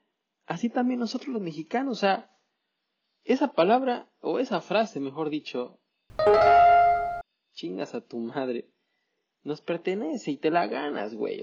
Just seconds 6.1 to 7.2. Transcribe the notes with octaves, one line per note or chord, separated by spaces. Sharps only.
D#5
G#4
E5
F5